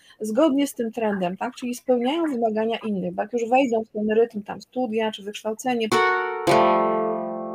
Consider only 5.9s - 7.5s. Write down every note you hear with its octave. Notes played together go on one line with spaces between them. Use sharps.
F#4 A4 A#4 F#5
F3 G3 A3